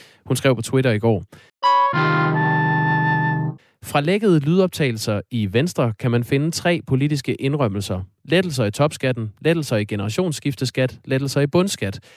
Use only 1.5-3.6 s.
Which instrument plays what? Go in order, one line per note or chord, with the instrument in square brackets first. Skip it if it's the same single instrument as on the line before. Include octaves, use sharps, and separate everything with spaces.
[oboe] C#5 [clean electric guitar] B5
[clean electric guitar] C2 D#3 G4 [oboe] F4
[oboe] A5